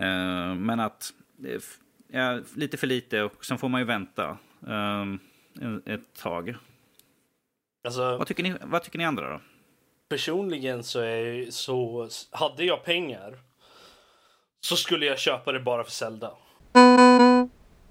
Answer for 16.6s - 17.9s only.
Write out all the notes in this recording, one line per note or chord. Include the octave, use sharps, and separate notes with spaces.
B3
B3
B3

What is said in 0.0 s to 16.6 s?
men att uh, lite för lite och sen får man ju vänta ett tag. Alltså, vad, tycker ni, vad tycker ni andra då? Personligen så är så, hade jag pengar så skulle jag köpa det bara för Zelda.